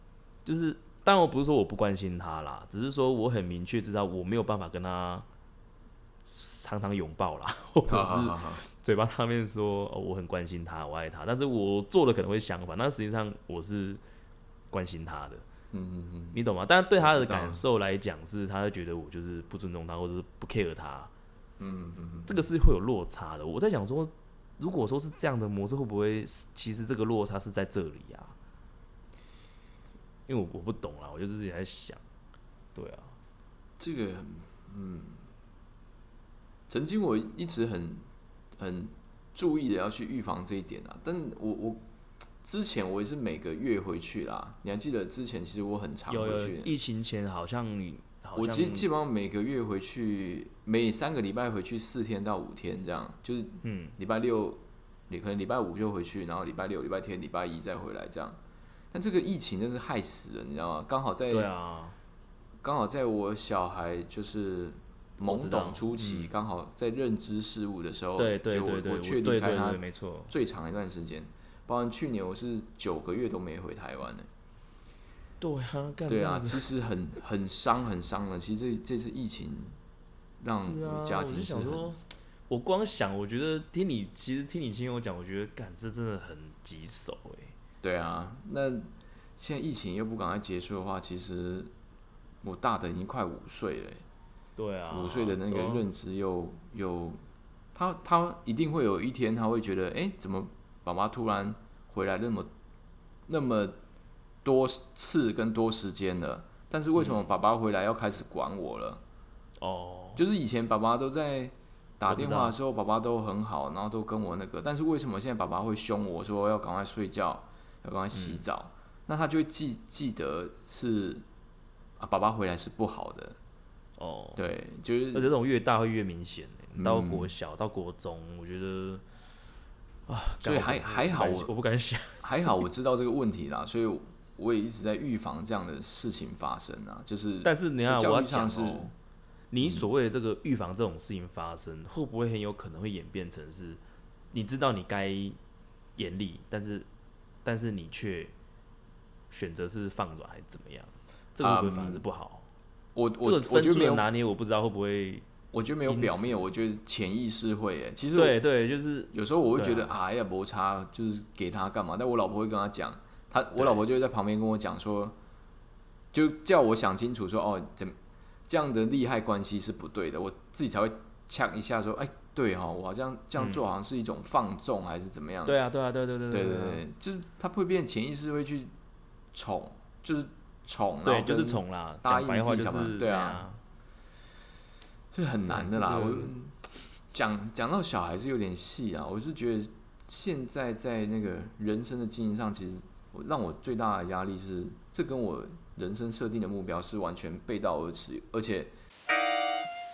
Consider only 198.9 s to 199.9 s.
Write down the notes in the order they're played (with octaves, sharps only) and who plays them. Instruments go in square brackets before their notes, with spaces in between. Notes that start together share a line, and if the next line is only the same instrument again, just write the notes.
[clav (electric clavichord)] D#4 E4 A#4 [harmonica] D5 F#5 [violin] F5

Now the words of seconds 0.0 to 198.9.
就是当然我不是说我不关心他啦，只是说我很明确知道我没有办法跟他常常拥抱啦， 或者是嘴巴上面说、哦、我很关心他，我爱他，但是我做的可能会相反，但实际上我是关心他的，嗯嗯嗯，你懂吗？但是对他的感受来讲，是他会觉得我就是不尊重他，或者是不 care 他，嗯嗯嗯，这个是会有落差的。我在想说，如果说是这样的模式，会不会其实这个落差是在这里啊？因为我我不懂啦，我就自己在想，对啊，这个，嗯，曾经我一直很很注意的要去预防这一点啊，但我我之前我也是每个月回去啦，你还记得之前其实我很常回去，疫情前好像我其实基本上每个月回去，每三个礼拜回去四天到五天这样，就是嗯礼拜六，你可能礼拜五就回去，然后礼拜六、礼拜天、礼拜一再回来这样。但这个疫情真是害死人，你知道吗？刚好在对啊，刚好在我小孩就是懵懂初期，刚好在认知事物的时候，对对就我对对，我确对离开他没错，最长一段时间，包括去年我是九个月都没回台湾呢。对啊，干对啊，其实很很伤很伤的。其实这这次疫情让是啊，我家庭是很想说，我光想，我觉得听你其实听你亲友讲，我觉得干这真的很棘手哎、对啊。那现在疫情又不赶快结束的话，其实我大的已经快五岁了欸。对啊，五岁的那个认知又又，他他一定会有一天他会觉得，哎、怎么爸爸突然回来那么那么多次跟多时间了？但是为什么爸爸回来要开始管我了？哦，就是以前爸爸都在打电话的时候，爸爸都很好，然后都跟我那个，但是为什么现在爸爸会凶我说要赶快睡觉，要赶快洗嗯澡？那他就会记记得是啊，爸爸回来是不好的，哦，对，就是而且这种越大会越明显、欸、到嗯国小、到国中，我觉得啊，所以还还好我我不敢想。还好我知道这个问题啦，所以我也一直在预防这样的事情发生啊。就是但是你看，我要讲是你所谓的这个预防这种事情发生，会不会很有可能会演变成是，你知道你该严厉，但是但是你却选择是放软还是怎么样？这个会不会反而是不好？我我我觉得没有，拿捏，我不知道会不会。我觉得没有表面，我觉得潜意识会诶。其实对对，就是有时候我会觉对得啊，哎呀摩擦就是给他干嘛？但我老婆会跟他讲，他我老婆就会在旁边跟我讲说，就叫我想清楚说哦，怎这样的利害关系是不对的，我自己才会呛一下说，哎，对哈、我好像这样做好像是一种放纵还是怎么样？对啊，对啊，对对对对对就是他会变潜意识会去宠，就是宠，然对，就是宠啦。答应自己小孩就是对啊，这很难的啦。我讲讲到小孩是有点细啊，我是觉得现在在那个人生的经营上，其实让我最大的压力是，这跟我人生设定的目标是完全背道而驰，而且